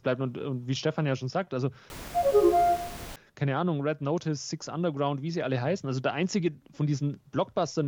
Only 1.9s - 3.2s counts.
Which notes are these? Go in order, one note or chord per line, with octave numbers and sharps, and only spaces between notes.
F5
C#5
G#4
F4
F5